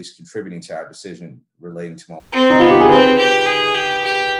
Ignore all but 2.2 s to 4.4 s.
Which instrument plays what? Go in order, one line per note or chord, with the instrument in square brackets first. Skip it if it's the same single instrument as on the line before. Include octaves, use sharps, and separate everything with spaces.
[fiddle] C4
[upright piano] D#4
[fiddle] B3 [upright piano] F4
[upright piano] G4
G#4
[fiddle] C4 [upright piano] B4
[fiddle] G4
G#4
G4
G4